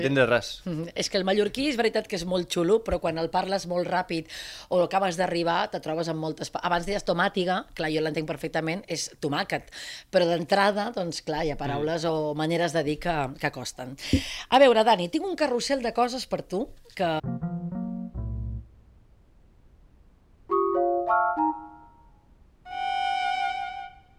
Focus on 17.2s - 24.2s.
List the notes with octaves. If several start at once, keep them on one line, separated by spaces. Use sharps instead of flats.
C3 F3 A#3
E3 F3
F#3 A#3
B1 A2
F4 G4 C#6 D#6
F4 C#5 F5
E5 F5 A5 C#6 E6 F6
D#4 G#5 A#5
F#5 G5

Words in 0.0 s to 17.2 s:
entendre res. Mhm. És que el mallorquí és veritat que és molt xulo, però quan el parles molt ràpid o acabes d'arribar, te trobes amb moltes... Abans deies tomàtiga, clar, jo l'entenc perfectament, és tomàquet, però d'entrada, doncs clar, hi ha paraules Mm. o maneres de dir que, que costen. A veure, Dani, tinc un carrusel de coses per tu que